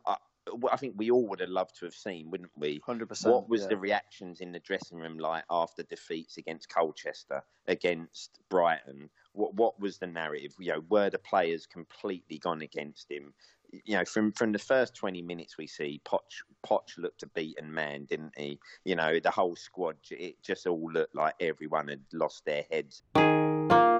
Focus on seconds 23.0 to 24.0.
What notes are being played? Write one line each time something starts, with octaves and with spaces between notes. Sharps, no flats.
D#3 G#4
A#3 F4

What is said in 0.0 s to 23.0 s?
I, I think we all would have loved to have seen, wouldn't we? Hundred percent. What was yeah. the reactions in the dressing room like after defeats against Colchester, against Brighton? What what was the narrative? You know, were the players completely gone against him? You know, from from the first twenty minutes we see, Poch Poch looked a beaten man, didn't he? You know, the whole squad, it just all looked like everyone had lost their heads